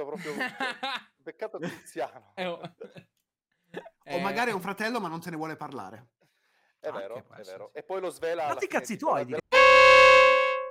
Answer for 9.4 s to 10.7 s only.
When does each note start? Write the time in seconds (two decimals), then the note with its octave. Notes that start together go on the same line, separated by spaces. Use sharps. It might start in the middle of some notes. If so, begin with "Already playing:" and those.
9.52 C5 C#5